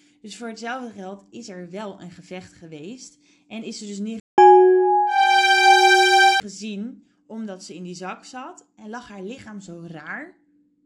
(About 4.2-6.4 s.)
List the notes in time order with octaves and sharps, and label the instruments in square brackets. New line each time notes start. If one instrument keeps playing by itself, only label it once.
[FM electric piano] F#4 G#5
[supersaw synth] G5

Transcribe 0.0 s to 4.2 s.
Dus voor hetzelfde geld is er wel een gevecht geweest en is ze dus niet